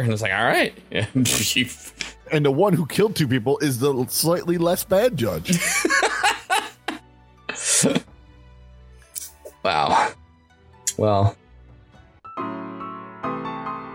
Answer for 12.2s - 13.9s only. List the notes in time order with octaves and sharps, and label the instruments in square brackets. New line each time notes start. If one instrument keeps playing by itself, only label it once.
[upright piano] E6
A2 F#3 C#4 E4 C6 D#6
C#6 E6
C2 C3 E3 A3 C6 D#6
A5 C#6
C6 D#6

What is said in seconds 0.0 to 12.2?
And it's like, all right. And the one who killed two people is the slightly less bad judge. wow. Well.